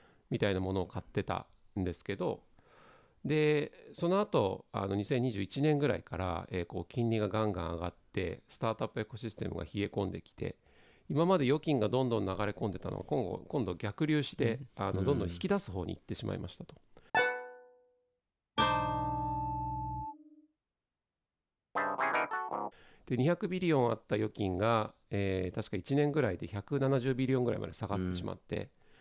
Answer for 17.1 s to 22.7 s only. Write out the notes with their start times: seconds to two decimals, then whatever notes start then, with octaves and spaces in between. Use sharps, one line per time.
17.15 B4 F#5 A5
18.58 B1 G#2 E3 D4 D#4 C5 A5
21.75 G2 C#3 C5 D#5 E5 A5
21.98 C3 E3 C4 C#4 G#4
22.13 B2 D3 E3 D#4 A#4
22.31 F#4 A4
22.51 C#2 G#2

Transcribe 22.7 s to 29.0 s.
で200ビリオンあった預金が、えー確か1年ぐらいで170ビリオンぐらいまで下がってしまって、